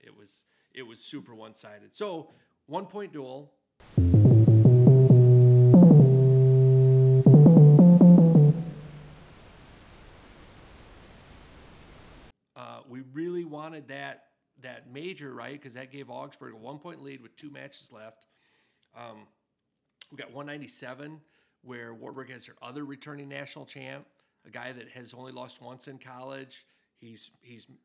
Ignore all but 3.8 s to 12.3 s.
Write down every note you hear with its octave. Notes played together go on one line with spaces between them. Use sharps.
F2
G#2
B2
A2
A2
B2
C3
B2
F3
E3
D3
C3
C3
D3
E3
D3
F3
F3
E3
D3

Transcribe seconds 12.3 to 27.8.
Uh, we really wanted that that major right because that gave Augsburg a one point lead with two matches left. Um, we got 197 where Wartburg has their other returning national champ, a guy that has only lost once in college. He's he's